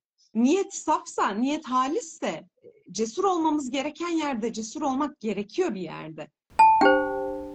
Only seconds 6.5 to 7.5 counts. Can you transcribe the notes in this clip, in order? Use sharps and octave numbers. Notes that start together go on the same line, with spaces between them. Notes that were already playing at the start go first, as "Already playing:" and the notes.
A5
D4 G4 C5 G5